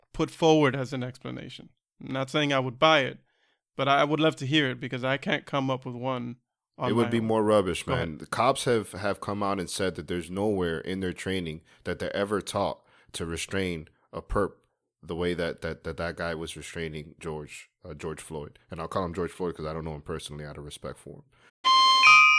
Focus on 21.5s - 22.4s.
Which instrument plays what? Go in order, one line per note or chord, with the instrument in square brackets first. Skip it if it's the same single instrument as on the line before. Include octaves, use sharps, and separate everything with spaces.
[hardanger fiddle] C6
[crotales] D#6 D7 D#7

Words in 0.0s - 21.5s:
put forward as an explanation. I'm not saying I would buy it, but I would love to hear it because I can't come up with one. It would be own. more rubbish, Go man. The cops have have come out and said that there's nowhere in their training that they're ever taught to restrain a perp the way that that that, that guy was restraining George uh, George Floyd, and I'll call him George Floyd because I don't know him personally out of respect for him.